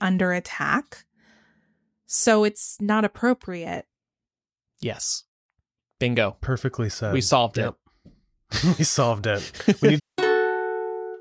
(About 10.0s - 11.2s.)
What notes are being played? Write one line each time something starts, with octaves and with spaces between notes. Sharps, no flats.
F#4 A4